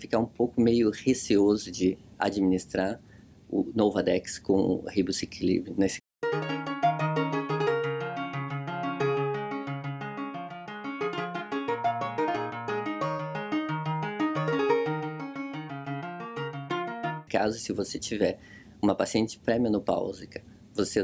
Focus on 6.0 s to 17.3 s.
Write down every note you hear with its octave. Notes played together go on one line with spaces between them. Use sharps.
A#4
D#3 G#4
C#5
C#4 A#4
C#4 C#5
D#3 F5
D#3 D#5
C#4 A#4
C#4 G#4
D#3 G#4
G#4
C#3 A#4
C#3
F3
C#4
C#3
C#3
F3
C#4
C#3 G#4
C#3
G#3
C#4
C#3
C#3
G#3
C#4
F3
F3
G#3
C#4
F3 G#4
F4
F3 G#4
G#3 F4
C#4 G#4
A#2 A#4
A#2 F5
G#3 C#5
D#4 A#4
F4
A#2 G#4
A#2
G#3 G#4
D#4
D#3 C#5
D#3
G#3
D#4
D#3
D#3
G#3
D#4
D#3 C#5
C#4 A#4
G#4
C#4 A#4
D#3
D#3
C#4
C#4
D#3
C#3
C#3
F3
A#3
C#3 A#4
C#3
F3 F4
A#3
D#3 F4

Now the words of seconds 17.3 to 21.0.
caso, se você tiver uma paciente pré-menopáusica, você